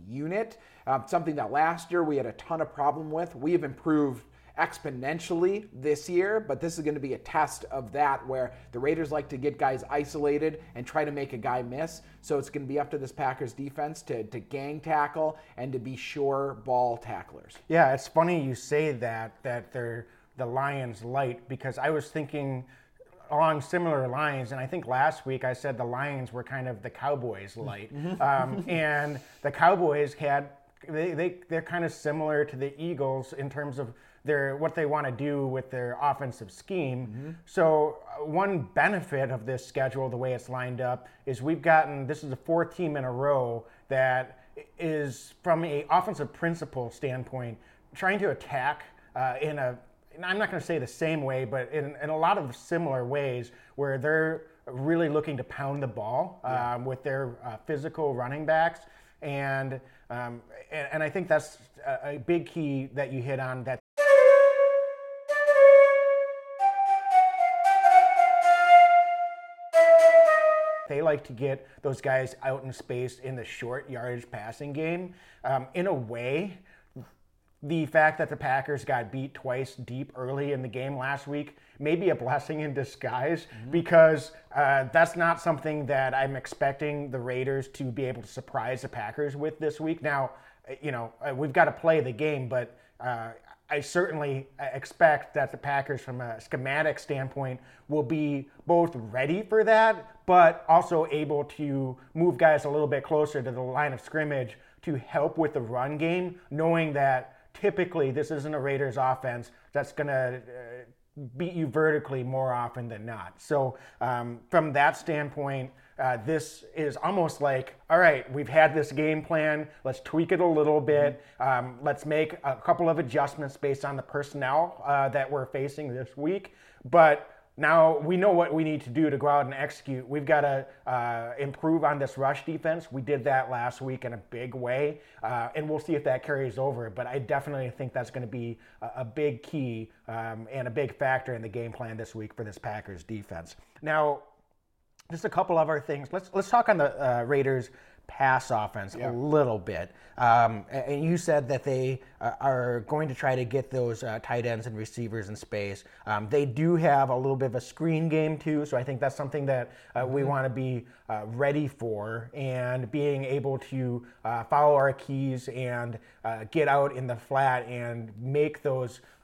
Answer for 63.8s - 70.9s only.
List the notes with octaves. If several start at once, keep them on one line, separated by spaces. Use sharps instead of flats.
D5
C#5
C5
C#5
D5
D5
C#5
G5
G5
F#5
F5
G5
F5
F#5
F5
F5
E5
E5
D#5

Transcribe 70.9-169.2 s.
they like to get those guys out in space in the short yardage passing game. Um, in a way, the fact that the Packers got beat twice deep early in the game last week may be a blessing in disguise mm-hmm. because uh, that's not something that I'm expecting the Raiders to be able to surprise the Packers with this week. Now, you know, uh, we've got to play the game, but uh, I certainly uh, expect that the Packers, from a schematic standpoint, will be both ready for that, but also able to move guys a little bit closer to the line of scrimmage to help with the run game, knowing that typically this isn't a Raiders offense that's going to uh, beat you vertically more often than not. So um, from that standpoint, uh, this is almost like, all right, we've had this game plan. Let's tweak it a little bit. Um, let's make a couple of adjustments based on the personnel uh, that we're facing this week. But now we know what we need to do to go out and execute. We've got to uh, improve on this rush defense. We did that last week in a big way, uh, and we'll see if that carries over. But I definitely think that's going to be a, a, big key um, and a big factor in the game plan this week for this Packers defense. Now, just a couple of other things. Let's let's talk on the uh, Raiders pass offense yeah. a little bit. Um, and you said that they uh, are going to try to get those uh, tight ends and receivers in space. Um, they do have a little bit of a screen game too, so I think that's something that uh, mm-hmm. we want to be uh, ready for and being able to uh, follow our keys and uh, get out in the flat and make those